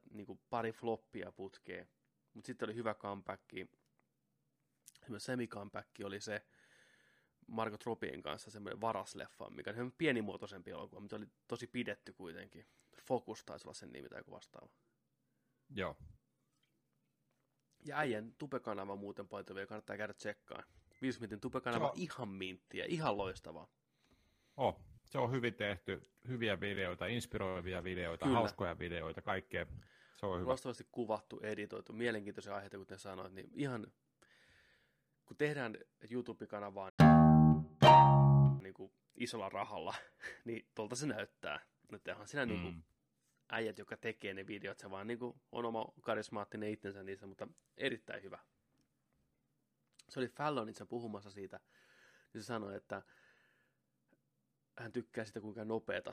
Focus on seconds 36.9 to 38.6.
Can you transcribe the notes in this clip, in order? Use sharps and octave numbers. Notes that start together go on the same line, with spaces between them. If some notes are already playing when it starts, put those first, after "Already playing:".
D#2
C#2 D#5 G5 A#5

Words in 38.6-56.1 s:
niin kuin isolla rahalla, niin tuolta se näyttää. Että onhan siinä mm. niin kuin äijät, jotka tekee ne videot, se vaan niin kuin on oma karismaattinen itsensä niissä, mutta erittäin hyvä. Se oli Fallonissa puhumassa siitä, niin se sanoi, että hän tykkää sitä, kuinka nopeata